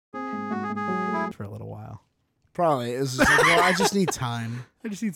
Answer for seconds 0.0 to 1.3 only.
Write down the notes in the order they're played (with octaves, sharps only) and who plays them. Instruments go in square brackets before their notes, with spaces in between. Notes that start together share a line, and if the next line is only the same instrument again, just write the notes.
[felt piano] C4 [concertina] G#4
[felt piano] G#2
[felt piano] G#2 [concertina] F#4
[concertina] G#4
[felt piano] G#2
[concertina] G#4
[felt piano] F#3
A3
[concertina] E4